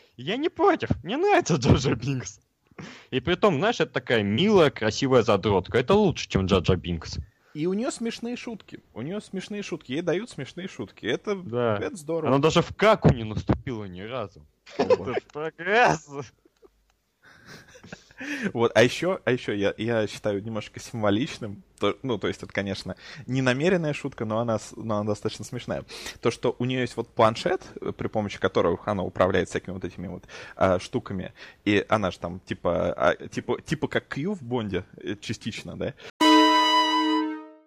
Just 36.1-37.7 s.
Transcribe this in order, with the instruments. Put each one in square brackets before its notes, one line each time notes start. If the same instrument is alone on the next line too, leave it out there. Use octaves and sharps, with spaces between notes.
[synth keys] D#4 A4 [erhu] B5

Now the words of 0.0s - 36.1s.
Я не против, мне нравится Джаджа Бинкс. И при том, знаешь, это такая милая, красивая задротка. Это лучше, чем Джаджа Бинкс. И у нее смешные шутки. У нее смешные шутки. Ей дают смешные шутки. Это, Да. это здорово. Она даже в каку не наступила ни разу. Это прогресс. Вот, а еще, а еще я, я считаю немножко символичным, то- ну, то есть это, конечно, не намеренная шутка, но она, но она достаточно смешная. То, что у нее есть вот планшет, при помощи которого она управляет всякими вот этими вот а, штуками, и она же там типа, а, типа, типа как Q в Бонде, э, частично, да,